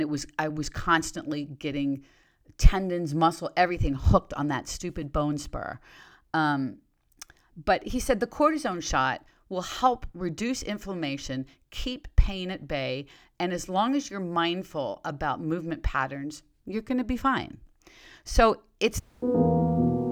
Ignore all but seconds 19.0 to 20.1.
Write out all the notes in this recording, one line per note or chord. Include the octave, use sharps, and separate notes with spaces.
B3
E2 A#3
B2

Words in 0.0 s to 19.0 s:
it was, I was constantly getting tendons, muscle, everything hooked on that stupid bone spur. Um, but he said the cortisone shot will help reduce inflammation, keep pain at bay, and as long as you're mindful about movement patterns, you're going to be fine. So it's